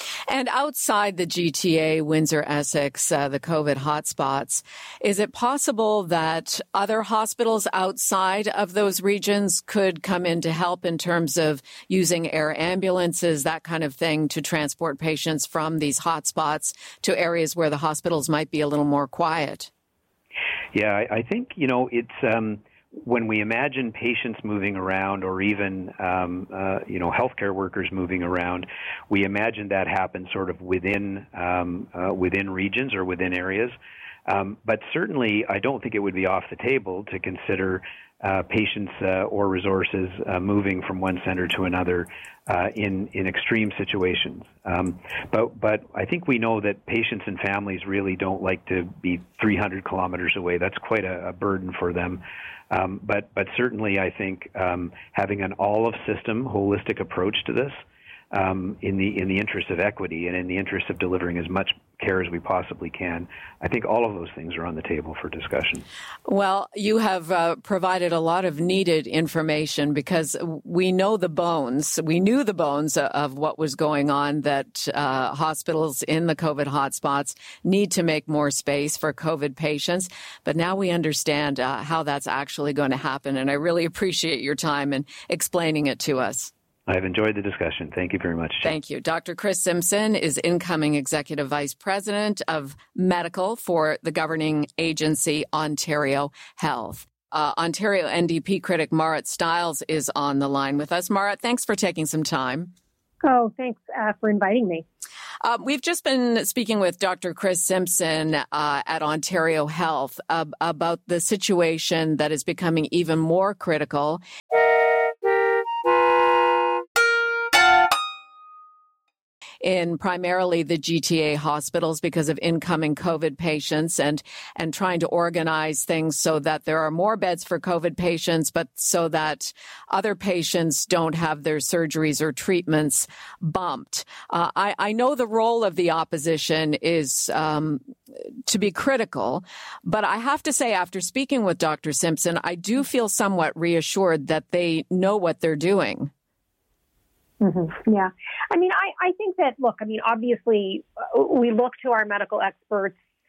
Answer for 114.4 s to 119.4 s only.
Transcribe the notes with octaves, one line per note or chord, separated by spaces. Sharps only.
A#4 D#5 E5 F#5
G4 A#4
A#5
F4 B4 G#5 A#5
A#4
F4 F#5 A5
D#6